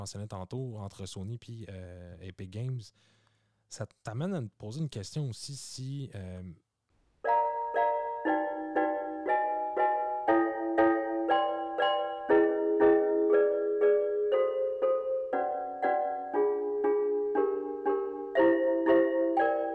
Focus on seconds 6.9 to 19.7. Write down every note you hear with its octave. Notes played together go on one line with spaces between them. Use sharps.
A#4 D5 F5 A#5
A#4 D5 F5 A#5
D#4 F#4 B4 D5 G5
D#4 F#4 B4 D5 G5
F#4 B4 D#5 G#5
F#4 B4 D#5 G#5
E4 A4 C#5 E5 G5
E4 A4 C#5 E5 G5
B4 D5 G5 C6
B4 D5 G5 C6
C#4 E4 G#4 B4 D#5
C#4 E4 G#4 B4 D#5
G#4 B4 D5
G#4 B4 D5
F#4 A4 C5
F#4 A4 C5
C#4 F#4 B4 D5 F#5
C#4 F#4 B4 D5 F#5
D4 F4 G#4
D4 F4 G#4
D4 G4 A#4
D4 G4 A#4
E4 G4 C5 E5
E4 G4 C5 E5
A#4 D5 G5